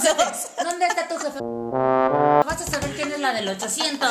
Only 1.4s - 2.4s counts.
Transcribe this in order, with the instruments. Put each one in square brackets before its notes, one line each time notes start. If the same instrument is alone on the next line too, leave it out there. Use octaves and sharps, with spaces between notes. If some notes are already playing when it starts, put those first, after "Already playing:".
Already playing: [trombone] A#2
C3
D3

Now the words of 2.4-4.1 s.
Vas a saber quién es la del 800.